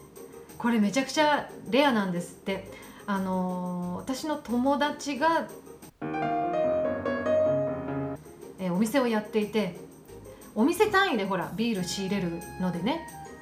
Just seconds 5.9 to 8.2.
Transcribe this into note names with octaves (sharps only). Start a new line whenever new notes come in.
D#2
G5
D#2 F5
F3
D#5
F1
G1 C#5
G1 C#5
G1 D#5
C#3
F1
C#3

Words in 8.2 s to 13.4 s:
えー、お店をやっていてお店単位でほらビール仕入れるのでね。